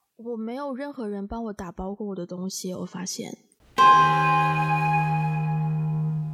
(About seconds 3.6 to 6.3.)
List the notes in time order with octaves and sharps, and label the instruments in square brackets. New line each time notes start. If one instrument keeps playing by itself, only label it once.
[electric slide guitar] D#3 G4 [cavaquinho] C5 [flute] G#5